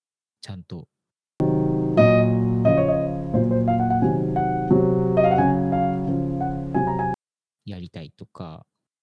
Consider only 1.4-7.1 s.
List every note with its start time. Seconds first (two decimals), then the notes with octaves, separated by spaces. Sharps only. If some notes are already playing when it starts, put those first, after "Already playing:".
Already playing: C3 D#3 F#3
1.97 A#2 F#3 D#5
2.65 C#3 F3 D#5
2.77 C#5
2.88 D#5
3.34 A#2 F#3 C5
3.51 C5
3.68 F5
3.80 F#5
3.90 F#5
4.02 C3 D#3 F#3 G#5
4.36 F#5
4.70 C3 F#3
5.17 D#5
5.24 F5
5.31 F#5
5.38 C#3 F#3 G#5
5.72 F5
6.07 C#3 F3
6.41 F#5
6.74 C3 F#3 G#5
6.87 A#5
6.99 G#5